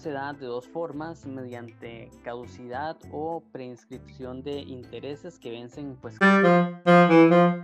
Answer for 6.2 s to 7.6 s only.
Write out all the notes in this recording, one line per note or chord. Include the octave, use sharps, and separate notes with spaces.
G3
F3
F3
E3
F3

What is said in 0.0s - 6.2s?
se da de dos formas, mediante caducidad o preinscripción de intereses que vencen pues